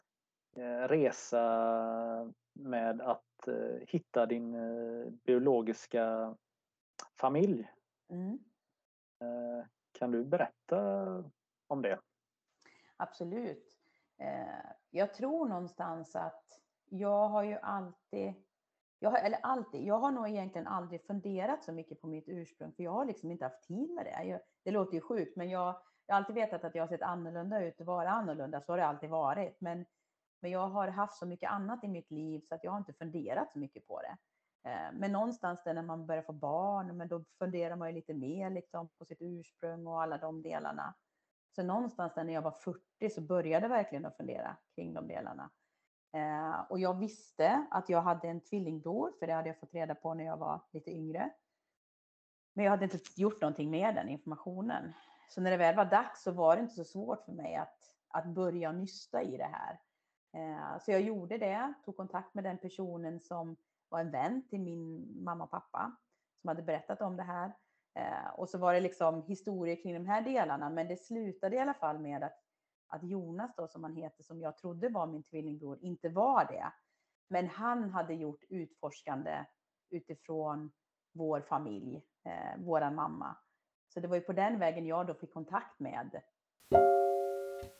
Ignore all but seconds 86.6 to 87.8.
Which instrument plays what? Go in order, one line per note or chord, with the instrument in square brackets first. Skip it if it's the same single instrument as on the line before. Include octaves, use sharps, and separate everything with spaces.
[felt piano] G4 C#5 F5